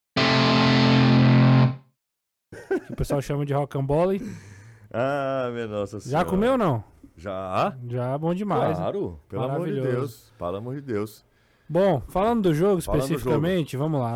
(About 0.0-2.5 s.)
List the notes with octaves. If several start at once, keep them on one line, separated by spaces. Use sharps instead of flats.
C3 A3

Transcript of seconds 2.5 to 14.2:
que o pessoal chama de rocambole. Ah, minha nossa Já senhora. comeu ou não? Já? Já, bom demais. Claro, pelo amor de. Deus. Pelo amor de Deus. Bom, falando do jogo Falando do especificamente, vamos lá.